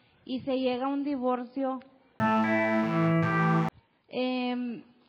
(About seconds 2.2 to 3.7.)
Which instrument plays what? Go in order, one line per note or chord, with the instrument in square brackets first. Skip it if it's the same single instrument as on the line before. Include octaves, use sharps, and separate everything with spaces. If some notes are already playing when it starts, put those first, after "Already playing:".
Already playing: [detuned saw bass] A2 [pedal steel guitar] A3 A4
[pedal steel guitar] E4
E3
[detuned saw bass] A2 [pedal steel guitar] G4